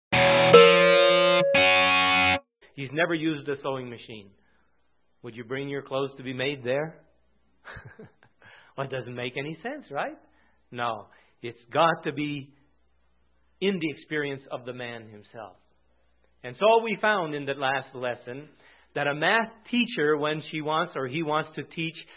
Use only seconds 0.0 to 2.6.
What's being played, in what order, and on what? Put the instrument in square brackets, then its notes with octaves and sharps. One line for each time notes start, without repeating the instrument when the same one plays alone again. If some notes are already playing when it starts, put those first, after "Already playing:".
[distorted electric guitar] E2 B2 [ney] C#5
[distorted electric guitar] F3 [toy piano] A#4
[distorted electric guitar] C#4 F#4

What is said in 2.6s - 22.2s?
He's never used a sewing machine. Would you bring your clothes to be made there? well, it doesn't make any sense, right? No. It's got to be in the experience of the man himself. And so we found in that last lesson that a math teacher, when she wants or he wants to teach